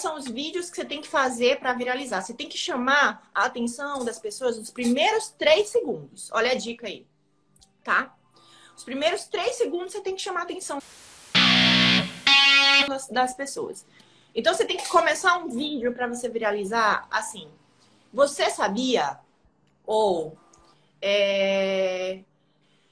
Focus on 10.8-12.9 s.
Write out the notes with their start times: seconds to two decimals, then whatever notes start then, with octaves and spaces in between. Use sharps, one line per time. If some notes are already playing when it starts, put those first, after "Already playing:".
11.35 B1
12.27 C#4